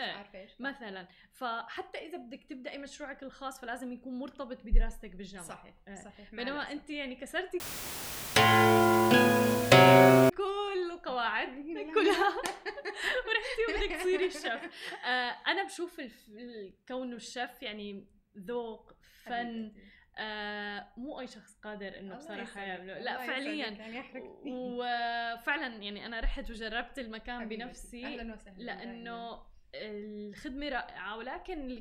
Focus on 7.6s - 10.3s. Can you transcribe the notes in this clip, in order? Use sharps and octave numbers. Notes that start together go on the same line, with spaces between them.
A2 F4
B3 G#5
C3 F#3 A#5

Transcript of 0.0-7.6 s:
إيه. مثلا. فحتى إذا بدك تبداي مشروعك الخاص فلازم يكون مرتبط بدراستك بالجامعة. صحيح إيه. صحيح. بينما أنت يعني كسرتي